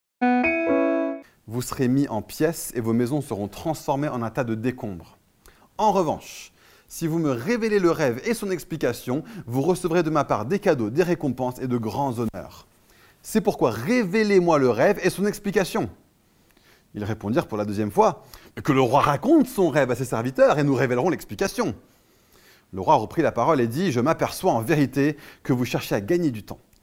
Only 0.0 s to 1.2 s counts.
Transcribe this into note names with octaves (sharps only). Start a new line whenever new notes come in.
B3
E4 C#7 D#7
C#4 B4